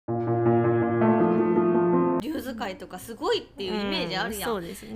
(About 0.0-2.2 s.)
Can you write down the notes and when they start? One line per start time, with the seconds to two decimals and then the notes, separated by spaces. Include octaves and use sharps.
0.08 A#2
0.27 A#2
0.45 A#2
0.64 A#2
0.82 A#2
1.01 A3
1.20 F3
1.38 F3
1.56 F3
1.74 F3
1.93 C4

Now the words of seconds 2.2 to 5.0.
竜使いとかすごいっていうイメージあるやん、ですね。